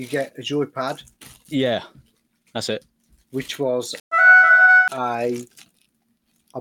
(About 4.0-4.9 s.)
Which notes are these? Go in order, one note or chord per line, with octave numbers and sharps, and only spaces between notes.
E5
F#5
E5
F#5
F#5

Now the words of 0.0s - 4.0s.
get a joypad, yeah, that's it. which was